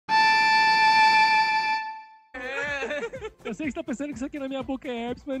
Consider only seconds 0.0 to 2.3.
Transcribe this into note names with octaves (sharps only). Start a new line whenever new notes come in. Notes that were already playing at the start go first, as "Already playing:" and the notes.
A5 D7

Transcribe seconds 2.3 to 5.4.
É. Eu sei que você tá pensando que isso aqui na minha boca é herpes, mas